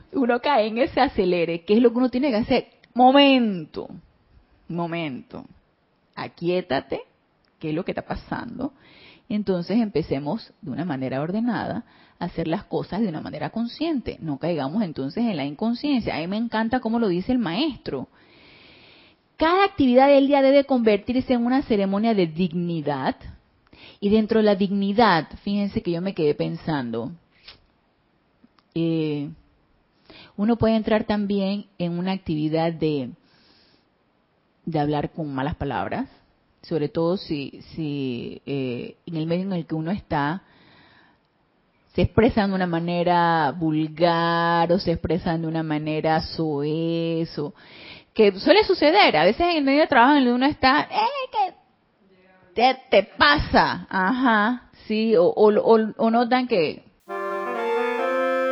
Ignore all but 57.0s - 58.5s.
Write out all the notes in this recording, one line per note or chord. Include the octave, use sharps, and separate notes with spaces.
G3 F4
G3
B3
A#3 A#4 C#5 F5 A5
B3
C4 F4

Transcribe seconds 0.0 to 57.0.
uno cae en ese acelere, ¿qué es lo que uno tiene que hacer? Momento, momento, aquietate, ¿qué es lo que está pasando? Entonces empecemos de una manera ordenada hacer las cosas de una manera consciente, no caigamos entonces en la inconsciencia. A mí me encanta cómo lo dice el maestro. Cada actividad del día debe convertirse en una ceremonia de dignidad. Y dentro de la dignidad, fíjense que yo me quedé pensando, eh, uno puede entrar también en una actividad de, de hablar con malas palabras, sobre todo si, si eh, en el medio en el que uno está se expresan de una manera vulgar o se expresan de una manera soez que suele suceder a veces en el medio de trabajo en el uno está eh, que te, pasa ajá sí o, o, notan que